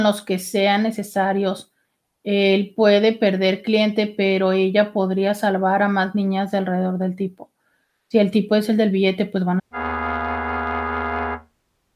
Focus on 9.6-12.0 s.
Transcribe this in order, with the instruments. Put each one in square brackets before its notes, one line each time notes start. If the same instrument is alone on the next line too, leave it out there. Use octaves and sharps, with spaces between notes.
[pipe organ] D#2 B3 G#4 F5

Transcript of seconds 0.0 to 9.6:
los que sean necesarios, él puede perder cliente, pero ella podría salvar a más niñas de alrededor del tipo. Si el tipo es el del billete, pues van